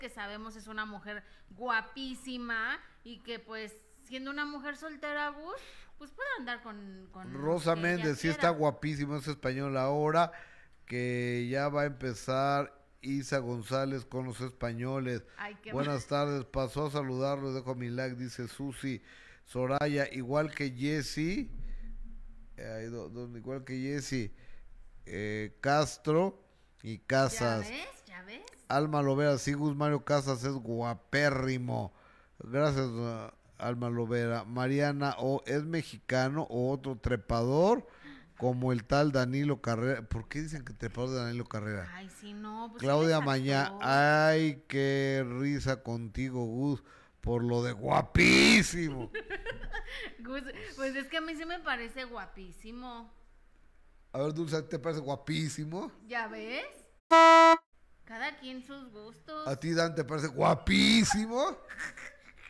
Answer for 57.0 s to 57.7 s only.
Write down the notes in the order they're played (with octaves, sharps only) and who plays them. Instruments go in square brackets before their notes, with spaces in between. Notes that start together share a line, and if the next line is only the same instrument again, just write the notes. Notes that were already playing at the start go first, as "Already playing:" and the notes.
[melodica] E4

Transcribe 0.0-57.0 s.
que sabemos es una mujer guapísima y que pues siendo una mujer soltera, Gus, pues puede andar con... con Rosa Méndez, sí está guapísimo, es español ahora, que ya va a empezar Isa González con los españoles. Ay, Buenas tardes, pasó a saludarlo, dejo mi like, dice Susi. Soraya, igual que Jesse, eh, igual que Jesse, eh, Castro y ¿Ya Casas. ves? ¿Ya ves? Alma Lovera, sí, Gus Mario Casas es guapérrimo. Gracias, uh, Alma Lovera. Mariana, o es mexicano o otro trepador como el tal Danilo Carrera. ¿Por qué dicen que trepador de Danilo Carrera? Ay, sí, no. Pues Claudia Mañá, ay, qué risa contigo, Gus, por lo de guapísimo. Pues es que a mí sí me parece guapísimo. A ver, Dulce, ¿te parece guapísimo? ¿Ya ves?